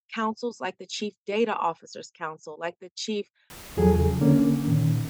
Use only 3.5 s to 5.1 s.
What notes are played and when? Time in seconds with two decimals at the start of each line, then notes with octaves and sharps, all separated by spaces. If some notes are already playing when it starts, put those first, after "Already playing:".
3.77 E2 F3 F#3 G#4 A4
3.96 C#3
4.21 D3 A#3 C#4
4.68 A#2 D#3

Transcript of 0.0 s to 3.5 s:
councils like the chief data officers council like the chief